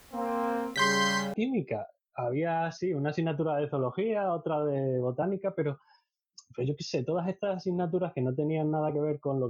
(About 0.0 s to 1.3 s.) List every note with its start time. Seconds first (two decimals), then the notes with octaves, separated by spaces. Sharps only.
0.12 A#3 C4
0.76 C#3 G3 C6 G6 B6